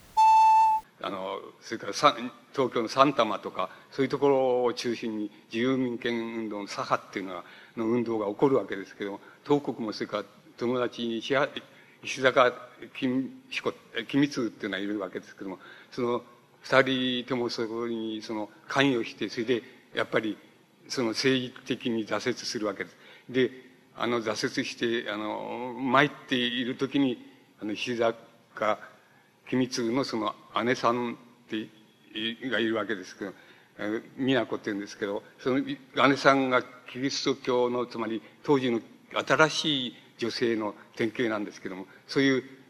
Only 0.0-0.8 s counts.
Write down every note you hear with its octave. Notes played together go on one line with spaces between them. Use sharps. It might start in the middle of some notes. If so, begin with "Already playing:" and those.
A5